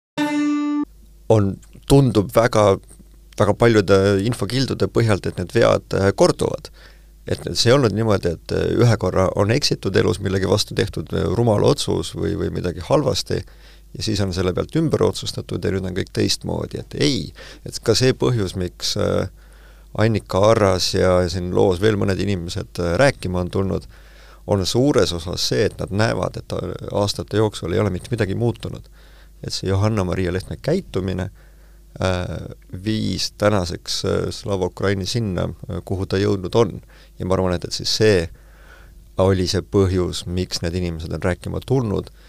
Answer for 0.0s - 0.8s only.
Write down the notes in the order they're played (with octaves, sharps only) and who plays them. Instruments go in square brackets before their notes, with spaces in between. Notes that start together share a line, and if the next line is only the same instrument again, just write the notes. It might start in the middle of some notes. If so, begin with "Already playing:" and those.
[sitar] D4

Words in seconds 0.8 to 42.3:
on, tundub väga, väga paljude infokildude põhjalt, et need vead äh, korduvad. et see ei olnud niimoodi, et äh, ühe korra on eksitud elus millegi vastu tehtud äh, rumal otsus või, või midagi halvasti, ja siis on selle pealt ümber otsustatud ja nüüd on kõik teistmoodi, et ei, et ka see põhjus, miks Annika Arras ja siin loos veel mõned inimesed rääkima on tulnud, on suures osas see, et nad näevad, et aastate jooksul ei ole mitte midagi muutunud. et see Johanna-Maria Lehtme käitumine äh, viis tänaseks äh, Slava Ukraini sinna, äh, kuhu ta jõudnud on. ja ma arvan, et, et siis see oli see põhjus, miks need inimesed on rääkima tulnud,